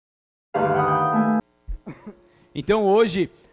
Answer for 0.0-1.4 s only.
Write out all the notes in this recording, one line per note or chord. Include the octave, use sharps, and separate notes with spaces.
D2 G2 D#3 G4 B4 F5
F#5 G5 B5 D#6
G5 G6
A3 G#5